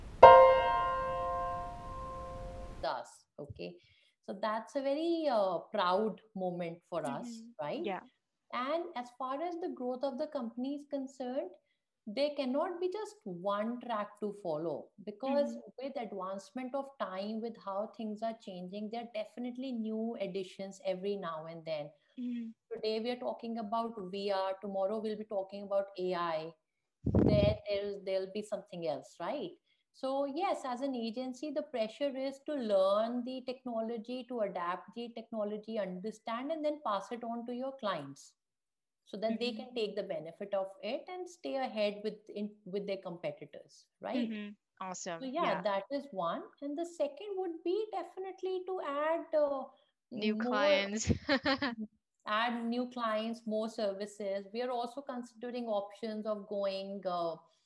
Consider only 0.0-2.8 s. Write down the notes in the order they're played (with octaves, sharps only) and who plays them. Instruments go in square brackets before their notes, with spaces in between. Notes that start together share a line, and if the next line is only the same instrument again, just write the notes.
[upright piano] C5 F5 A#5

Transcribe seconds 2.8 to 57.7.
us. Okay. So that's a very uh, proud moment for mm-hmm. us, right? Yeah. And as far as the growth of the company is concerned, they cannot be just one track to follow because mm-hmm. with advancement of time with how things are changing there are definitely new additions every now and then mm-hmm. today we are talking about vr tomorrow we'll be talking about ai then there's there'll be something else right? So yes as an agency the pressure is to learn the technology to adapt the technology understand and then pass it on to your clients so that mm-hmm. they can take the benefit of it and stay ahead with in, with their competitors right? Mm-hmm. awesome. So yeah, yeah, that is one. And the second would be definitely to add uh, new clients add new clients more services. We are also considering options of going uh,